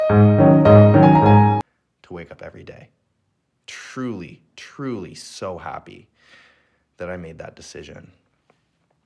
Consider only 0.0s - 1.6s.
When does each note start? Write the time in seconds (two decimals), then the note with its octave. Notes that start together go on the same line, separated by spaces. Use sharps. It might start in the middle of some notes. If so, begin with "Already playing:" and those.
Already playing: D#5
0.10 G#2
0.38 D#3 F#3 C#4
0.65 G#2 D#5
0.94 D#3 F#3 C#4
1.03 G#5
1.15 A#5
1.22 G#2 G#5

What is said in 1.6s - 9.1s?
to wake up every day. Truly, truly so happy that I made that decision.